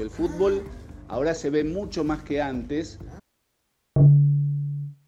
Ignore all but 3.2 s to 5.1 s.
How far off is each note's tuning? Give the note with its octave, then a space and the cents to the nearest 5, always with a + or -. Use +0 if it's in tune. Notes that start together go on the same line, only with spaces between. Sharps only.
D3 -35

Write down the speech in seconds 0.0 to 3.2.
El fútbol ahora se ve mucho más que antes,